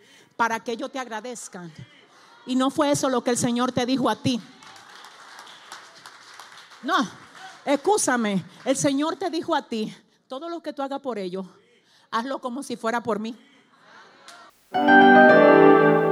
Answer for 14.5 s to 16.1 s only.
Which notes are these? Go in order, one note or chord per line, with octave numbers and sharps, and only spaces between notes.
G3 B3 D4 F#5
G5
G5
D#5
E3 A3 D4 G4 D5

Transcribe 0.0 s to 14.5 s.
para que ellos te agradezcan. Y no fue eso lo que el Señor te dijo a ti. No, escúchame. El Señor te dijo a ti, todo lo que tú hagas por ellos, hazlo como si fuera por mí.